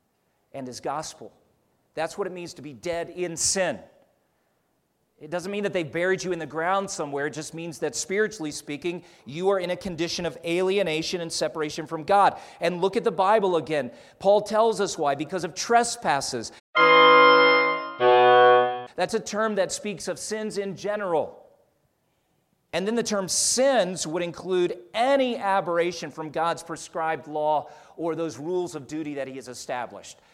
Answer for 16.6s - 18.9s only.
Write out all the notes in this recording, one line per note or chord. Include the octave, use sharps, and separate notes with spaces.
E3 C#4 D#5 F5 C6
B2